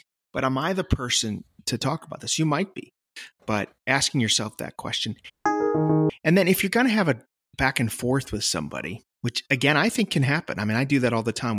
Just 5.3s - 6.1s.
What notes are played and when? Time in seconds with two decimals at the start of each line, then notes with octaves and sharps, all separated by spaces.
5.46 D#4 G#4
5.60 A#4
5.74 D#3
5.89 D#3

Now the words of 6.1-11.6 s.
And then if you're going to have a back and forth with somebody, which again, I think can happen. I mean, I do that all the time.